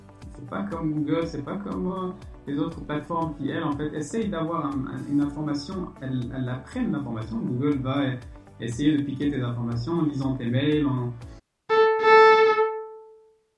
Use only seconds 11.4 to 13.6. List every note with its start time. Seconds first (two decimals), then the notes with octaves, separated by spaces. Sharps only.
11.70 A4
12.02 A4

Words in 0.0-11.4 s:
C'est pas comme Google, c'est pas comme euh, les autres plateformes qui, elles, en fait, essayent d'avoir une information, elles, elles apprennent l'information. Google va essayer de piquer tes informations en lisant tes mails, en,